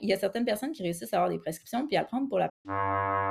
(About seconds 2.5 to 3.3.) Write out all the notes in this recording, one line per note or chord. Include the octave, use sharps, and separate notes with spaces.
G2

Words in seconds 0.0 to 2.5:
il y a certaines personnes qui réussissent à avoir des prescriptions puis à le prendre pour la